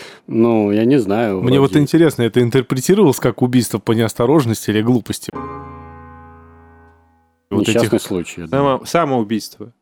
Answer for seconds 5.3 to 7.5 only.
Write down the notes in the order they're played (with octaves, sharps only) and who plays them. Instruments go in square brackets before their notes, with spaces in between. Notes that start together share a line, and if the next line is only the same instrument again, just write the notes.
[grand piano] E2 C#3 G#4 C6 D6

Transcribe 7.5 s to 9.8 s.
Вот Несчастный этих... случай. Само- Самоубийство.